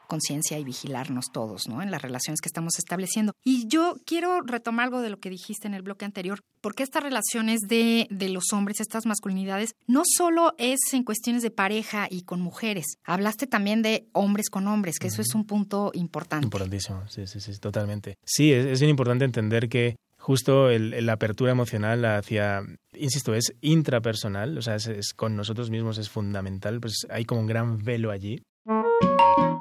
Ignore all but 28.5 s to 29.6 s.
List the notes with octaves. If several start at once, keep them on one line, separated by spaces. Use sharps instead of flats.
A3
A#4
G2 F#3 B3 C#5
G2 A#5
E3 B3 D4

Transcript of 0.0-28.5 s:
conciencia y vigilarnos todos, ¿no? En las relaciones que estamos estableciendo. Y yo quiero retomar algo de lo que dijiste en el bloque anterior, porque estas relaciones de, de los hombres, estas masculinidades, no solo es en cuestiones de pareja y con mujeres, hablaste también de hombres con hombres, que eso es un punto importante. Importantísimo, sí, sí, sí, totalmente. Sí, es, es bien importante entender que justo el, la apertura emocional hacia, insisto, es intrapersonal, o sea, es, con nosotros mismos es fundamental, pues hay como un gran velo allí,